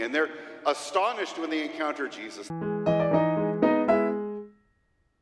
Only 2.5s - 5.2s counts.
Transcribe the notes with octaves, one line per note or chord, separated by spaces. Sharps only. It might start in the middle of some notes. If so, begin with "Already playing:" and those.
Already playing: E3
G#3
E3 D#5
D5
E3 D#4 D#5
G#3
B3 D#4 D#5
G#3 E4 E5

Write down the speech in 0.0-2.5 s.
And they're astonished when they encounter Jesus.